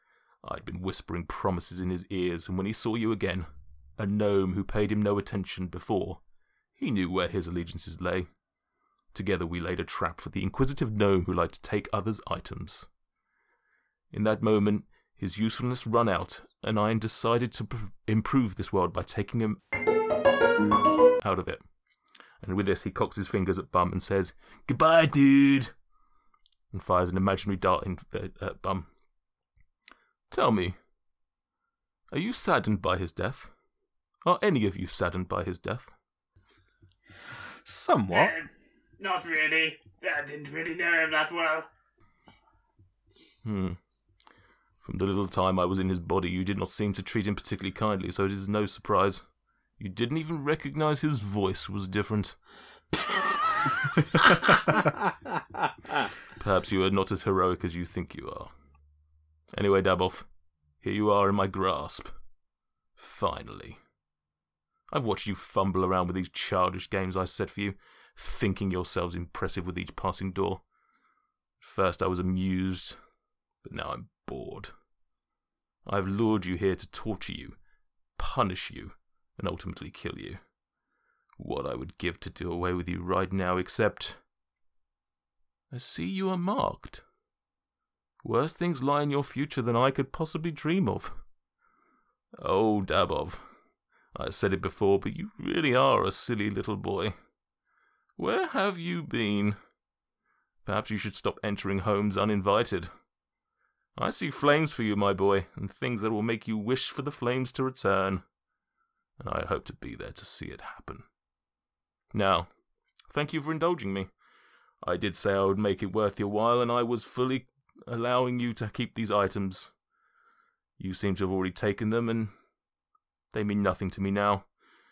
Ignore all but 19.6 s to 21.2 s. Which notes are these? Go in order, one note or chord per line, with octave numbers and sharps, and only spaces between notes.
C7
A4
D#5
C#5
A#4
G#2
C#6
D#4
B4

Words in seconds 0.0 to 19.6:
I'd been whispering promises in his ears, and when he saw you again, a gnome who paid him no attention before, he knew where his allegiances lay. Together we laid a trap for the inquisitive gnome who liked to take others' items. In that moment, his usefulness ran out, and I decided to pr- improve this world by taking him